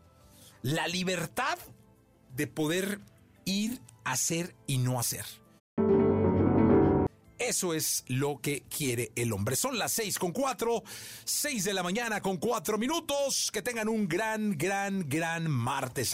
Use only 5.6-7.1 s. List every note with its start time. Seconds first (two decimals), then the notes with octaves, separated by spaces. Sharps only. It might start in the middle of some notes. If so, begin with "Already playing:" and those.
5.78 G2 A3
5.89 G1 G3
5.99 A3
6.09 G1
6.24 F#2
6.39 F#1
6.46 B3
6.54 F#1 A3
6.70 D2 G3
6.86 G3